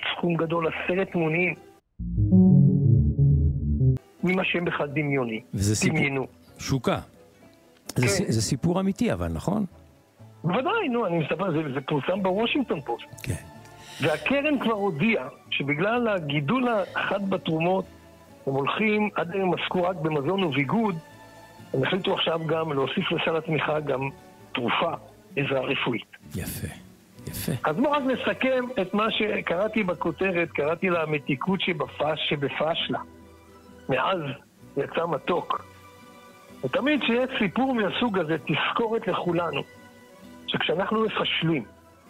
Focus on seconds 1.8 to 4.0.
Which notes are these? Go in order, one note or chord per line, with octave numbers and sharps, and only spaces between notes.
A#1
G#2
F#3
C#3
C#3
A2
D2
C#3
D#2
E1
D2
C3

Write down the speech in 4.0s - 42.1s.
ממה שהם בכלל דמיוני. וזה סיפור, דמיינו. שוקה. זה, כן. סי- זה סיפור אמיתי אבל, נכון? בוודאי, נו, אני מספר, זה, זה פורסם בוושינגטון פוסט. כן. והקרן כבר הודיעה שבגלל הגידול החד בתרומות, הם הולכים, עד היום עסקו רק במזון וביגוד, הם החליטו עכשיו גם להוסיף לסל התמיכה גם תרופה, עזרה רפואית. יפה, יפה. אז בואו רק נסכם את מה שקראתי בכותרת, קראתי לה המתיקות שבפש, שבפשלה. מאז יצא מתוק. ותמיד כשיש סיפור מהסוג הזה, תזכורת לכולנו, שכשאנחנו מפשלים,